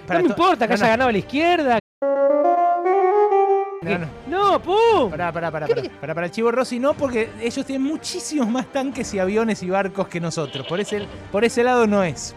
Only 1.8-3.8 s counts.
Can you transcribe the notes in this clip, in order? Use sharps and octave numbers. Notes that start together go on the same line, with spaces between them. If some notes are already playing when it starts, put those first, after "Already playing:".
C#4
C#4
D4
F4
F4
F#4
G4
F#4
G#4
G4
G4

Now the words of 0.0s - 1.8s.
para no me importa que haya ganado la izquierda.